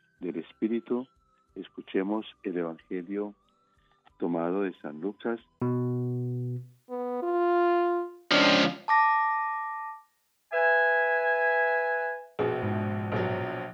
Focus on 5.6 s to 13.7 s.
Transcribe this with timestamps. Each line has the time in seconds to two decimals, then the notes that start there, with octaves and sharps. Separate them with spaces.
5.62 B2
6.90 B3
7.23 F4
8.31 C#2 F3 D4
8.88 A5 D6 A#6
10.53 B4 E5 G#5
12.39 A#1 B2 G#4
12.63 G#2
13.12 A#1 B2 F#3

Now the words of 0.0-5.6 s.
del Espíritu, escuchemos el Evangelio tomado de San Lucas,